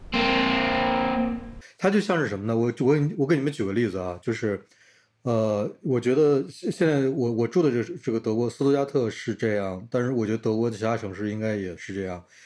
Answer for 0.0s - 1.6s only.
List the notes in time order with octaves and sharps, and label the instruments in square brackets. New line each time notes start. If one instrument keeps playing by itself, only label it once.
[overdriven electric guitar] A#3 C4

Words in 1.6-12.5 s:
它就像是什么呢？我我我给你们举个例子啊，就是。呃，我觉得现现在我我住的这这个德国斯图加特是这样，但是我觉得德国的其他城市应该也是这样，